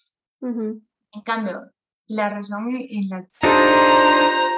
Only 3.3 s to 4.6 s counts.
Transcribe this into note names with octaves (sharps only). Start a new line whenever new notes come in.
D4 D#4 F4 G4 A4 C5 A#5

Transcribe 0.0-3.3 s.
En cambio, la razón en, las